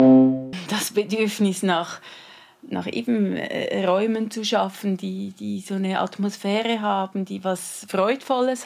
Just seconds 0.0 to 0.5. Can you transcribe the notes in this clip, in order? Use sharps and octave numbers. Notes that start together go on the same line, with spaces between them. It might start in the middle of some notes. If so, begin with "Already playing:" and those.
Already playing: C3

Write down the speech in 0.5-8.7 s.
das Bedürfnis nach, nach eben äh, Räumen zu schaffen, die, die so eine Atmosphäre haben, die was Freudvolles